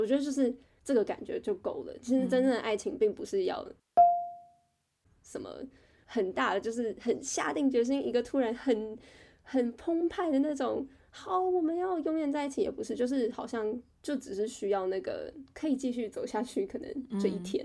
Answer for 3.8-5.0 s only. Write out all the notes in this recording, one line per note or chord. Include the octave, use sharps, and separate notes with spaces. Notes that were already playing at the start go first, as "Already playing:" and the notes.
F5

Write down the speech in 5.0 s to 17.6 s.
什么很大的，就是很下定决心，一个突然很很澎湃的那种。好，我们要永远在一起，也不是，就是好像就只是需要那个可以继续走下去，可能这一天。